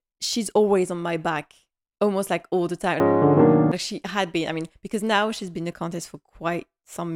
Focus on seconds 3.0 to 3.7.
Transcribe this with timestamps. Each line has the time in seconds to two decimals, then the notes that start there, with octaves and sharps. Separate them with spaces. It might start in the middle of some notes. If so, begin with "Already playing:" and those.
Already playing: G#2 F3 G#3 C#4
3.22 D3
3.36 B2 D#3 F#3 A#3 D4